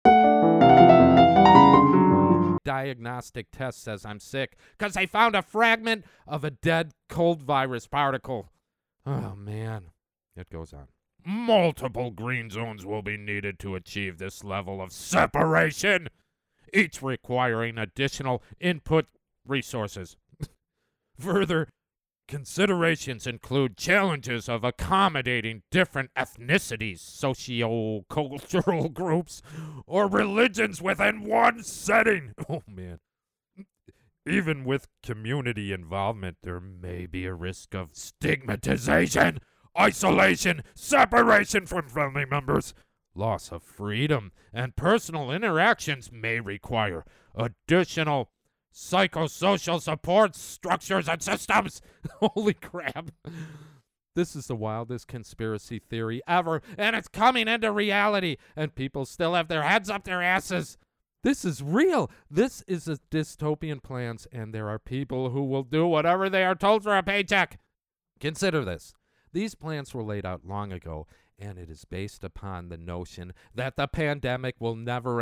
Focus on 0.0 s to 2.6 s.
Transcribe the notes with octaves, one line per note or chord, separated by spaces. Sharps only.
A3 F#5
D4
E3
C3 F5
F#5
F3 F5
E5
F2
E3 F5
G3 F#5
A#5
C#3 B5
D3 C6
F#3
G2
F3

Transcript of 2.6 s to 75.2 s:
diagnostic test says I'm sick because they found a fragment of a dead cold virus particle. Oh, man. It goes on. Multiple green zones will be needed to achieve this level of separation, each requiring additional input resources. Further considerations include challenges of accommodating different ethnicities, socio cultural groups, or religions within one setting. Oh, man. Even with community involvement, there may be a risk of stigmatization, isolation, separation from family members. Loss of freedom and personal interactions may require additional psychosocial support structures and systems. Holy crap. This is the wildest conspiracy theory ever, and it's coming into reality, and people still have their heads up their asses. This is real. This is a dystopian plans, and there are people who will do whatever they are told for a paycheck. Consider this. These plans were laid out long ago, and it is based upon the notion that the pandemic will never